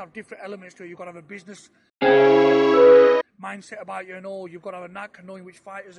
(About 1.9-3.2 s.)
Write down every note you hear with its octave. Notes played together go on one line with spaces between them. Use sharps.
C#4 E4 G#4 C5 C#5 G5 G#6
B4 D#5 E6